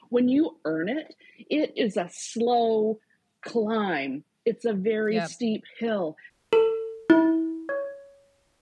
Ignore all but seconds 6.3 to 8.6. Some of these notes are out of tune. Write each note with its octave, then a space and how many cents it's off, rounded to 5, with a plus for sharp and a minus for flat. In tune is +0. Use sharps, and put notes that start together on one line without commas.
A4 +30
E4 -25
C#5 +10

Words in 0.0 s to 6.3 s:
When you earn it, it is a slow climb. It's a very yep. steep hill.